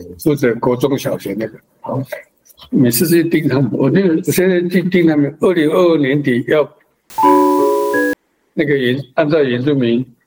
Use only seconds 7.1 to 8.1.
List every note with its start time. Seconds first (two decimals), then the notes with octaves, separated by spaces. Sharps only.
7.18 A5
7.23 D4 F#4 C#5 B5
7.59 F4 G#4 C#5
7.93 D4 F4 B4 G#6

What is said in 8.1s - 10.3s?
那个原按照原住民